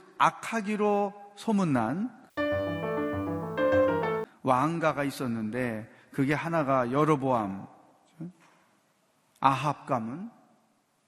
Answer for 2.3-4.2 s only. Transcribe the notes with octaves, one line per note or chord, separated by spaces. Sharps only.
D4 D5
G2
E3
A3
D4
G2
E3
A3
D4 C5
G2 C5
E3 A#4
A3 A4